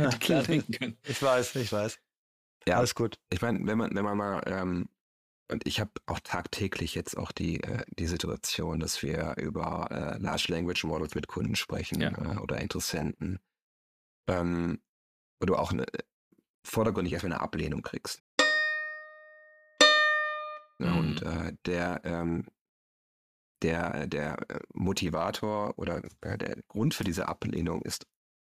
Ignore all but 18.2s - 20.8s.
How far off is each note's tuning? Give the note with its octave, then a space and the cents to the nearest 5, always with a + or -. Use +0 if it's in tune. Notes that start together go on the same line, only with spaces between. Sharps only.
D#5 -20
D#5 -45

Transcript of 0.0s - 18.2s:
klar denken können. Ich weiß, ich weiß. Ja, alles gut. Ich meine, wenn man, wenn man mal, ähm, und ich habe auch tagtäglich jetzt auch die, äh, die Situation, dass wir über äh, Large Language Models mit Kunden sprechen ja. äh, oder Interessenten, ähm, wo du auch eine, vordergründig erstmal eine Ablehnung kriegst.